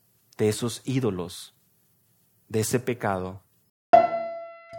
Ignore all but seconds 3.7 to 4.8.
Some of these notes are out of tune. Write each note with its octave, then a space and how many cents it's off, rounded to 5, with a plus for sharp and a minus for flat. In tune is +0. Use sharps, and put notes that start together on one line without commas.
E5 +30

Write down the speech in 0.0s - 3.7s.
de esos ídolos, de ese pecado